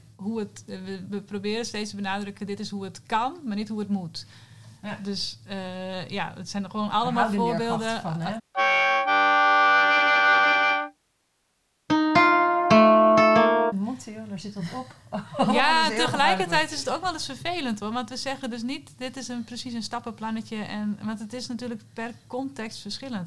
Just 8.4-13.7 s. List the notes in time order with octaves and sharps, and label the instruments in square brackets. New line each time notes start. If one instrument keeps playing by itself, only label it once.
[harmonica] C#5 G5
D4 G5
[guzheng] D#4
F4
A3
A4
A#3